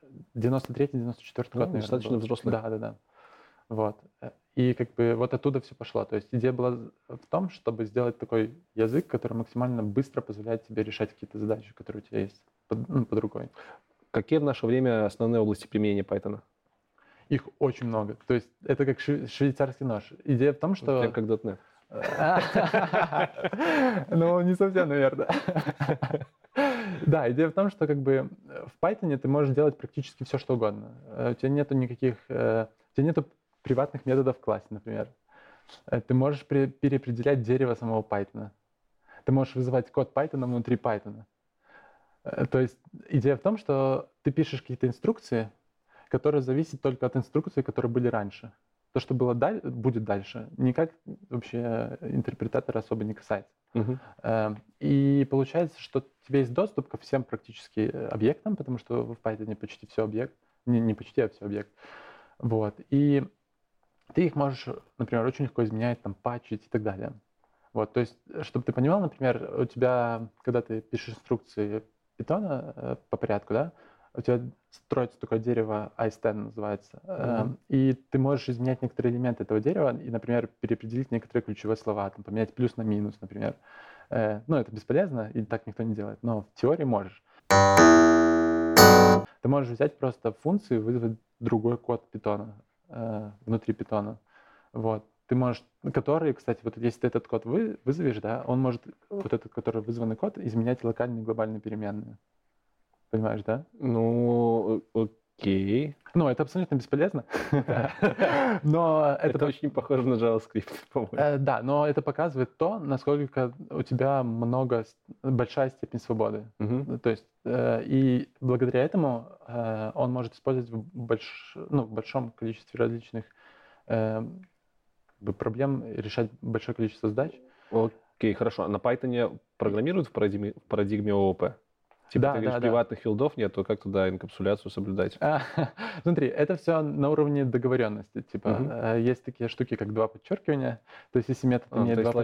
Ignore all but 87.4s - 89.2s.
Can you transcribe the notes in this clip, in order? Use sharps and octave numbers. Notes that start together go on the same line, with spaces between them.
G2
E2
B1 G2 F#5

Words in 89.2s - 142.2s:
Ты можешь взять просто функцию и вызвать другой код питона э, внутри питона. Вот. Ты можешь, который, кстати, вот если ты этот код вы, вызовешь, да, он может, вот этот, который вызванный код, изменять локальные и глобальные переменные. Понимаешь, да? Ну, окей. Ну, это абсолютно бесполезно. Но Это, очень похоже на JavaScript, по-моему. Э, Да, но это показывает то, насколько у тебя много, большая степень свободы. То есть, э, и благодаря этому э, он может использовать в, ну, большом количестве различных проблем, решать большое количество задач. Окей, хорошо. А на Python программируют в парадигме ООП? Типа Да, ты говоришь, да, да. приватных филдов нет, то как туда инкапсуляцию соблюдать? А, Смотри, это все на уровне договоренности. Типа, э, есть такие штуки, как два подчеркивания. То есть, если метод А, имеет два лайфхак.